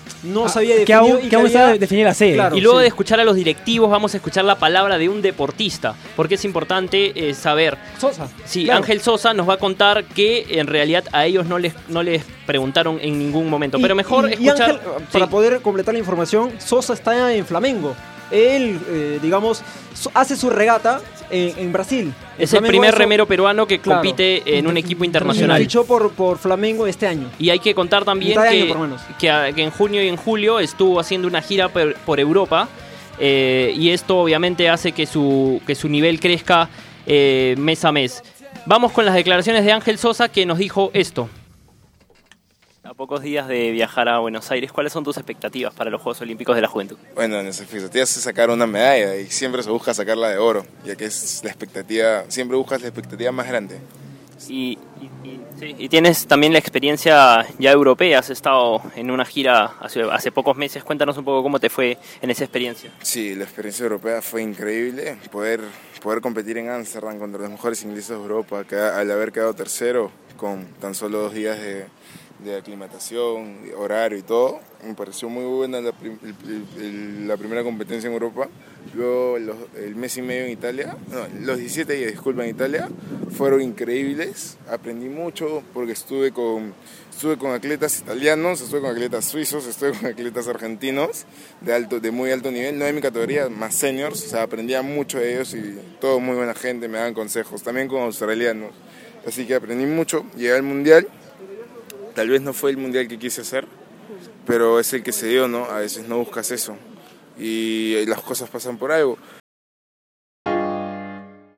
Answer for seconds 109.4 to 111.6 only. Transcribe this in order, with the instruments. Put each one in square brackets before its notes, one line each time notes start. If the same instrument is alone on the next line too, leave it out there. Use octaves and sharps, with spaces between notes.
[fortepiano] G2 F4 G#4 D#5 G5 C#6